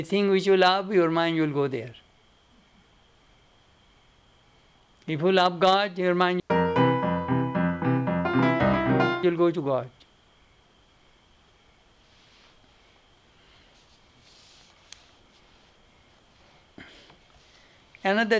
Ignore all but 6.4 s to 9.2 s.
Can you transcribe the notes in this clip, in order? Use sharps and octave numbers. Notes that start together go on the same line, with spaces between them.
F2 A#4
C3 E3 B4
F2
C3 E3
F2
C3 E3
F2
F4
C3
E3 E4
C2 D#4
E4
C3 D#3 F#3
F4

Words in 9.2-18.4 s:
will go to God. Another